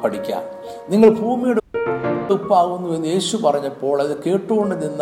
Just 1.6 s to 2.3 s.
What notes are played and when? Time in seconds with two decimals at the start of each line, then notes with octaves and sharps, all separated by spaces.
1.74 A#4
1.86 C2 F4 A4
2.03 A#2 F3 A#3 D4 F4